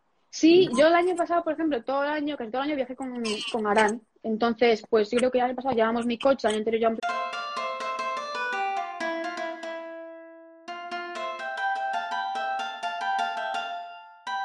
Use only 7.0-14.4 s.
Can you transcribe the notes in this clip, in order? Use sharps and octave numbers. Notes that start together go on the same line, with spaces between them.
F5
C5 E5
D5 F5
C5 E5
C5 E5
C5 E5
D5
B4
G4
F4
E4
F4
E4
E4
F4
F4
C5 E5
E5 G5
G5 B5
E5 G5
F5 A5
G5 B5
E5 G5
F5 A5
F5 A5
G5 B5
F5 A5
E5 G5
F5 A5
G5 B5